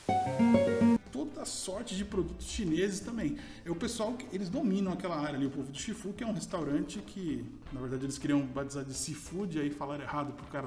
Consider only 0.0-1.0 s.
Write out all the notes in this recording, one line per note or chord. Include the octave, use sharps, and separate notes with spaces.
F#5
C3
A#3
C#5
A#4
A#3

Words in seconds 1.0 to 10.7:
toda sorte de produtos chineses também. É o pessoal que eles dominam aquela área ali, o povo do Shifu, que é um restaurante que, na verdade, eles queriam batizar de seafood, aí falaram errado pro cara